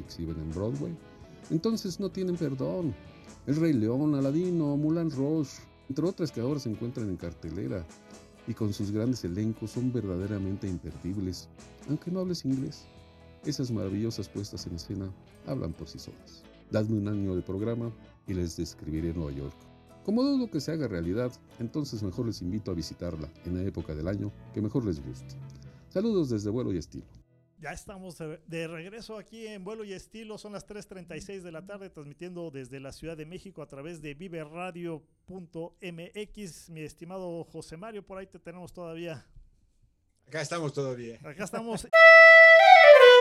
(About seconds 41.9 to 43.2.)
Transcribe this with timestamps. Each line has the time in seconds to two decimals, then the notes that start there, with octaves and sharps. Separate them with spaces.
41.93 E5
42.60 G5
42.67 F#5
42.76 E5
42.84 D5
42.95 C5
43.00 B4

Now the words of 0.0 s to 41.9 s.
exhiben en Broadway, entonces no tienen perdón. El Rey León, Aladino, Mulan Rouge, entre otras que ahora se encuentran en cartelera y con sus grandes elencos son verdaderamente imperdibles, aunque no hables inglés. Esas maravillosas puestas en escena hablan por sí solas. Dadme un año de programa y les describiré Nueva York. Como dudo que se haga realidad, entonces mejor les invito a visitarla en la época del año que mejor les guste. Saludos desde vuelo y estilo. Ya estamos de regreso aquí en vuelo y estilo. Son las 3.36 de la tarde, transmitiendo desde la Ciudad de México a través de viveradio.mx. Mi estimado José Mario, por ahí te tenemos todavía. Acá estamos todavía. Acá estamos.